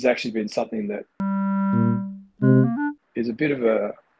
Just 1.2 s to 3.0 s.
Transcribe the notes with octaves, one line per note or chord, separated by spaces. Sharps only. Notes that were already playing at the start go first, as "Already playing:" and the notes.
Already playing: G3
A#2
C3 G#3
A#3
D4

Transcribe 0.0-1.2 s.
actually been something that